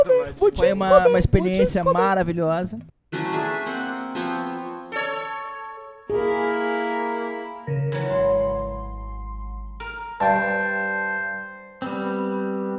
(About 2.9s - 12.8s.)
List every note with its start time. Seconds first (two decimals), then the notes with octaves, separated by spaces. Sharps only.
3.12 E3 F#3 A3 C#4
3.32 D4 G#4 E5 G#5
3.66 A#3 C4 F#5
4.15 F3 B3 C4 C#5
4.92 A4 C#5
6.10 A#3 E4 G#4 A#4
7.67 C#3 A#4
7.92 E3 F#3
8.09 G#1 C6
9.80 A#4
10.20 G2 C5 G5 A5
11.82 G3 B3 C4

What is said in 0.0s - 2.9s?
Foi uma, uma experiência maravilhosa.